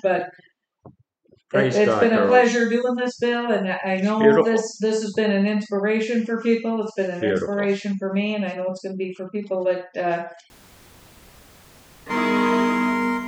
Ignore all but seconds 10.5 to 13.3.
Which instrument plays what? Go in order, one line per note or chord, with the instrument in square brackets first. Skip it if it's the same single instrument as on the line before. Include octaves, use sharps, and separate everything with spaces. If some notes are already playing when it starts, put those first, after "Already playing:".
[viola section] D#3 E4 G#4 [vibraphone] G3 B3 [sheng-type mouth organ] A#4 C6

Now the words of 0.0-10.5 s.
but Praise it, has God, been a pleasure doing this, Bill, and I know Beautiful. this this has been an inspiration for people. It's been an Beautiful. inspiration for me, and I know it's going to be for people that uh,